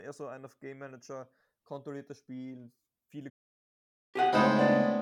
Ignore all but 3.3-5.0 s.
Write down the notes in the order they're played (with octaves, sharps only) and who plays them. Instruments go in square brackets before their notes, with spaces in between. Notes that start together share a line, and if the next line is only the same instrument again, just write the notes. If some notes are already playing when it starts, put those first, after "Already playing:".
[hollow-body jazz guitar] G4 G#4 F#5
[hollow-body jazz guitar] C#2 D#4 C5 [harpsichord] A2 G#3 C4 [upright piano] B5
[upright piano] B3 D4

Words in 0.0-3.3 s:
eher so ein auf Game Manager, kontrolliert das Spiel, viele